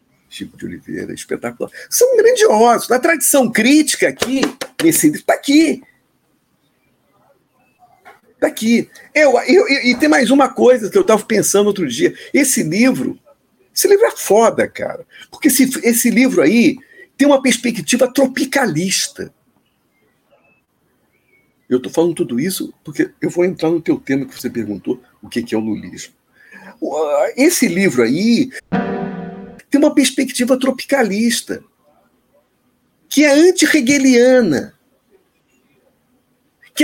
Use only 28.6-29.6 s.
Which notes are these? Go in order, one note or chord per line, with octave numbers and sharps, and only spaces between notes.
F2 G3 A#3 B3